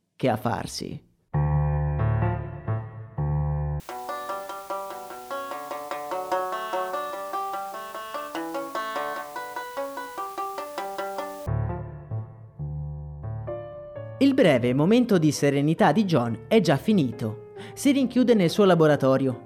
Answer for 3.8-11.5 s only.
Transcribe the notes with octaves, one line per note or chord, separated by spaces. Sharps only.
B2
D4
G3
G3
G3
B2
B2
C#4
D3
D3
D3
F#3
F#3
A3
F#3
D4
G3
G4
G3
A3
A3
D4
E3
C#4
A3
D3
D3
B4
B4
C#4
B4
G4
G4
D4
G3
G3
D4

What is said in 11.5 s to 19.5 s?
Il breve momento di serenità di John è già finito Si rinchiude nel suo laboratorio,